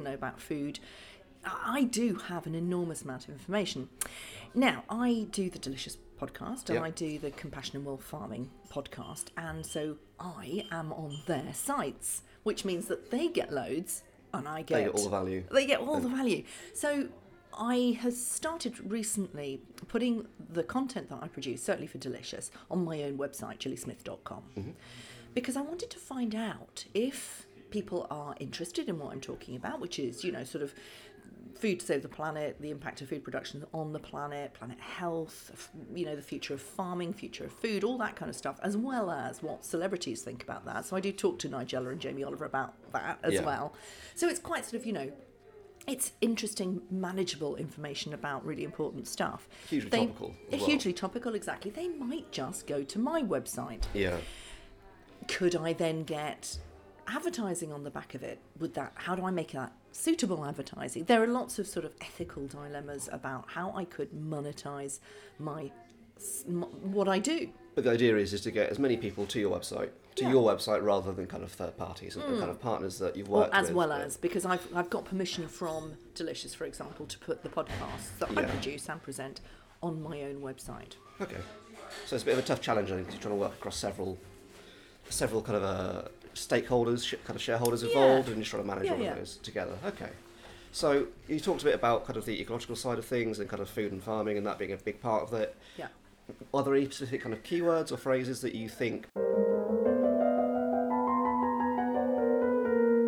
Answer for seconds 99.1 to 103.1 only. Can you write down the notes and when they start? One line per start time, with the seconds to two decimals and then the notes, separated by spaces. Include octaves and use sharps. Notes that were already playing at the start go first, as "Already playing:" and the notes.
99.15 G3 A#4 C5
99.33 G#3 A#4 C5
99.51 G#3 A4 B4
99.68 A3 A#4 C5
99.85 B3 C5 D5
100.03 D5 E5
100.21 D#5 F5
100.37 D#5 F5
100.55 E5 F#5
100.72 F5 G5
100.90 A5 B5
101.07 A#5 C6
101.25 A5 B5
101.42 G#5 A#5
101.60 G#5 A#5
101.78 F#5 G#5
101.94 C5 D5
102.18 A#4 C5
102.41 A4 B4
102.64 A#3 A#4